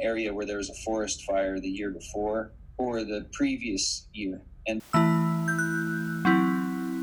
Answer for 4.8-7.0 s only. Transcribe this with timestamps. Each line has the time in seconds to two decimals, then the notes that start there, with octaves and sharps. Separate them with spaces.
4.93 E3 A3 E4 E6
5.48 G6
5.59 F#6
6.25 F#3 C4 E4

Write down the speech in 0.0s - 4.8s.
area where there was a forest fire the year before or the previous year. And